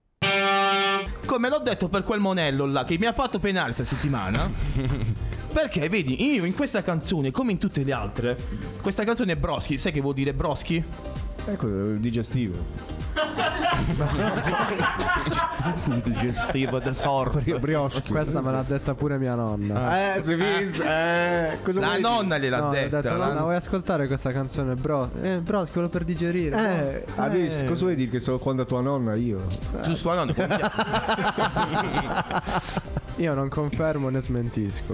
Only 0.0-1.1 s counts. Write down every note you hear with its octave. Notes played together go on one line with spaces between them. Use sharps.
G3